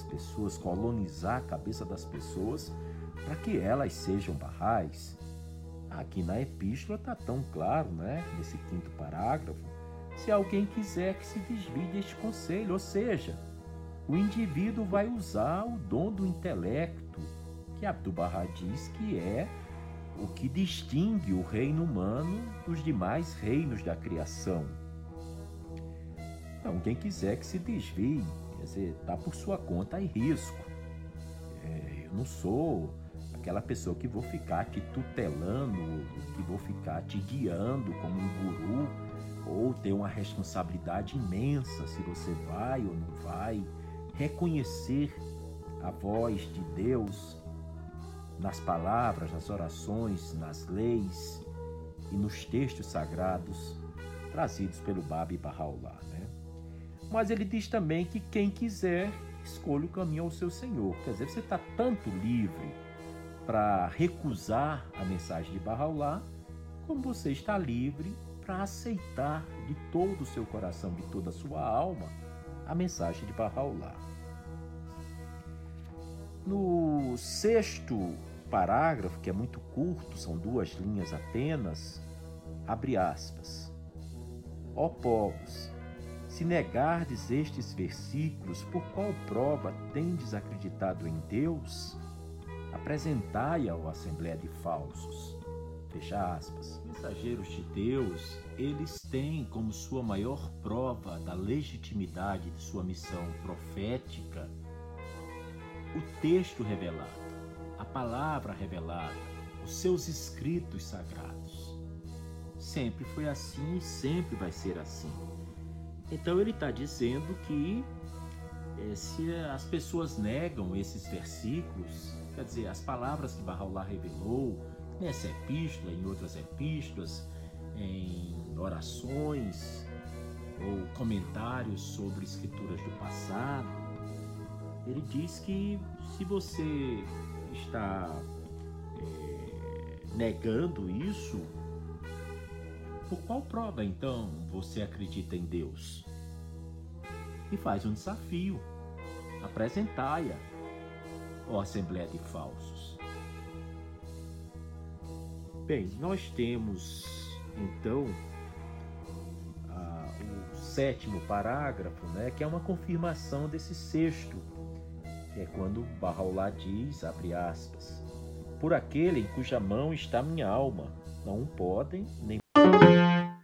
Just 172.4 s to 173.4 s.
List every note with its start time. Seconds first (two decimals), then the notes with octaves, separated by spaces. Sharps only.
172.56 D4
172.64 F#3
172.73 G#4
172.82 F3